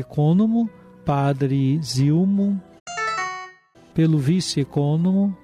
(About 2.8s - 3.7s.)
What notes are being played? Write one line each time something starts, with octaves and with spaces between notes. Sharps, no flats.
F5
A4
E5
F#4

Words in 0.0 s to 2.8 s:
ecônomo, padre Zilmo,